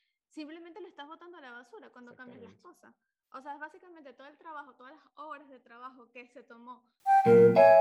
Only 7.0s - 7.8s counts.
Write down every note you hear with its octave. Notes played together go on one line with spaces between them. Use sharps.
G5
B1 A#2 A#4
C#5 E5 G#5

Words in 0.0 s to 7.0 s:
simplemente lo estás botando a la basura cuando cambias las cosas. O sea, es básicamente todo el trabajo, todas las horas de trabajo que se tomó